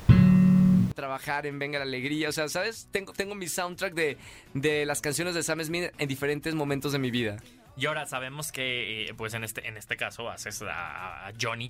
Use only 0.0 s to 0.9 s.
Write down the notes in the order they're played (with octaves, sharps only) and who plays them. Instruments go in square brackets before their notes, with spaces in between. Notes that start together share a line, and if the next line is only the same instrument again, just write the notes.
[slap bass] A#2 D3 F#3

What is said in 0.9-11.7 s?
trabajar en Venga la Alegría. O sea, ¿sabes? Tengo, tengo mi soundtrack de, de las canciones de Sam Smith en diferentes momentos de mi vida. Y ahora sabemos que, eh, pues en este, en este caso, haces a, a Johnny,